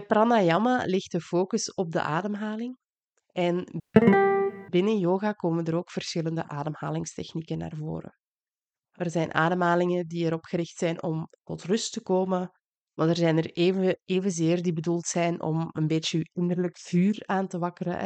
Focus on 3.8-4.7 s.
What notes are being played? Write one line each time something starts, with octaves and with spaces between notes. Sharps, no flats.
A3
A#3
G3
G4